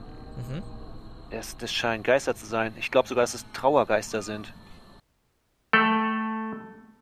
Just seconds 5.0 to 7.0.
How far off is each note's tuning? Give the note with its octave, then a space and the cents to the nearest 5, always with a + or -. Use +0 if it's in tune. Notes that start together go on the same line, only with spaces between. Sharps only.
A3 +0 A4 +5 G5 -20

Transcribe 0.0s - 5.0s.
Mhm. Es, das scheinen Geister zu sein. Ich glaube sogar, dass es Trauergeister sind.